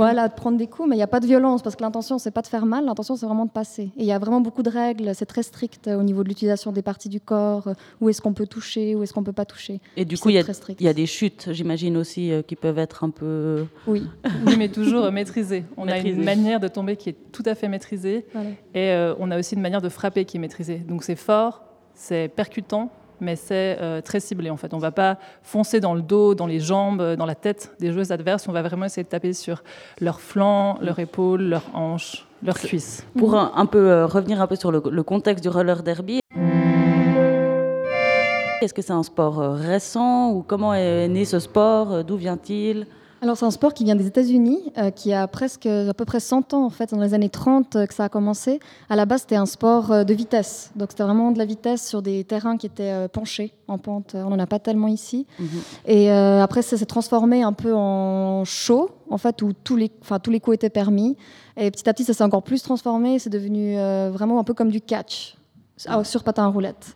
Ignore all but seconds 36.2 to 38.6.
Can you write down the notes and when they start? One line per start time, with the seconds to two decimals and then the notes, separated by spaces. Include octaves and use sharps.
36.35 E3 F3 C4
37.15 C5
37.89 D5 F5